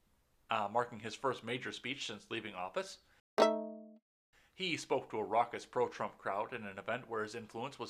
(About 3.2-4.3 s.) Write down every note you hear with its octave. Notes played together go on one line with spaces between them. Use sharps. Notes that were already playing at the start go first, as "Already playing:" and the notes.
A3 D#4 E5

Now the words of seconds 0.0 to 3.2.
uh, marking his first major speech since leaving office.